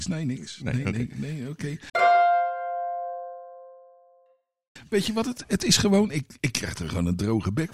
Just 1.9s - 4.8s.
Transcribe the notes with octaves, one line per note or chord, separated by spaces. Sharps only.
C5 F5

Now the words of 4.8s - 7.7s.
Weet je wat het, het is gewoon, ik, ik krijg er gewoon een droge bek